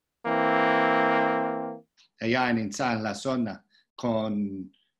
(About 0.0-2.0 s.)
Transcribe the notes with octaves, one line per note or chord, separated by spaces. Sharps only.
E3 A#3 C4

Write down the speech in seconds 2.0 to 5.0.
allá en Insa, en la zona, con,